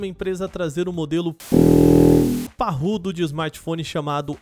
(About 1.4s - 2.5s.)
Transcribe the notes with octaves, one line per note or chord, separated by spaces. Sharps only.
E1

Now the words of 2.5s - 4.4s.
parrudo de smartphone chamado